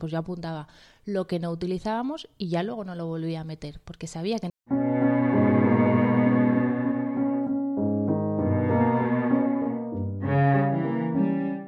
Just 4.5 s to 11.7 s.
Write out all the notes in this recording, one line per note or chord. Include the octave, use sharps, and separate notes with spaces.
B2 C#4
C#4
G#2
A#3
G#2
C#4
C#4
C#4
C#4
C#4
G#2
D#3
G2 B2
A#3
A#3
C#4
A#3
G2
C#3 C#4
G3
E3
A#3
G3 C#4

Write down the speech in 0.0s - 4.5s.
Mm. Pues yo apuntaba lo que no utilizábamos y ya luego no lo volvía a meter, porque sabía que